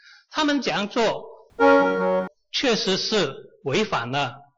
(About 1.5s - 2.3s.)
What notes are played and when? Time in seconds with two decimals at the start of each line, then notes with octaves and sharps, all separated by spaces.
1.60 C#4 A#4
1.79 F#3
1.98 F#3